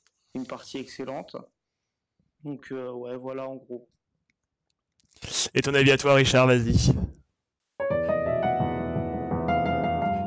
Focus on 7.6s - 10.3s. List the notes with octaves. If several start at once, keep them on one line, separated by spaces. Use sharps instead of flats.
C#5
E2 D5
F1 D#5
B2 E5
F1 F#5
E2
F1
E2
F1
E2
F1 F5
F1 F5
F1 F5
G2 F5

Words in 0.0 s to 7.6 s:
une partie excellente. Donc, euh, ouais, voilà en gros. Et ton avis à toi, Richard, vas-y.